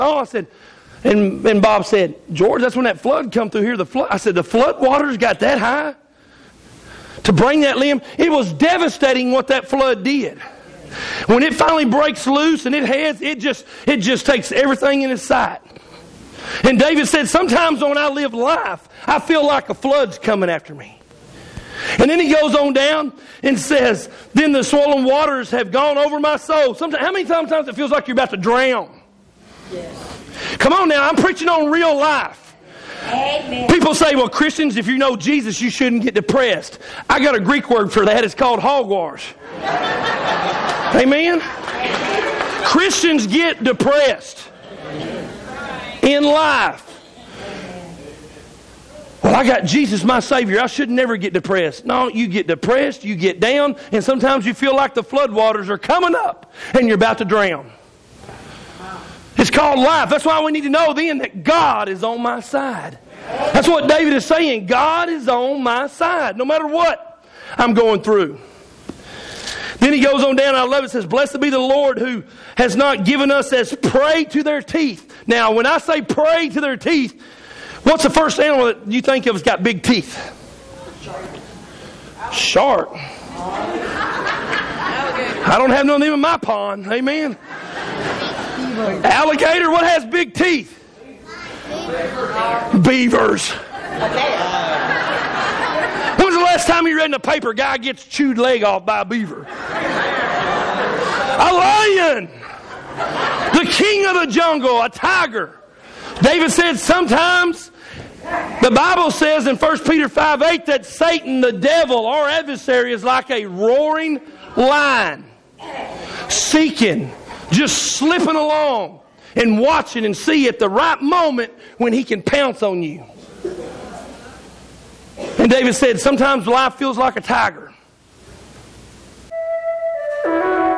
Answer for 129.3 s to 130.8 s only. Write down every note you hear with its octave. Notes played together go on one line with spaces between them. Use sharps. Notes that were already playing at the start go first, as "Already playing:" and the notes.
Already playing: E5
D5
D5
E4
F#4
E4